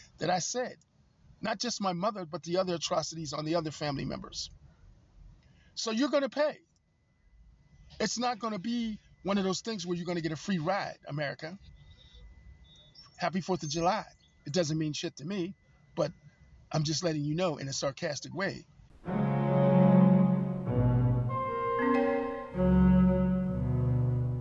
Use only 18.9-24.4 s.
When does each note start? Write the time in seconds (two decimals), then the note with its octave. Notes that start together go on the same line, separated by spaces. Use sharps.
19.05 C#3 F3 F#3 G#3
20.65 A1 G#2 B2
21.30 C5
21.47 A#4
21.79 B3 C#4
21.94 C#5 G5
22.55 C#2 F#3
23.46 D2 B2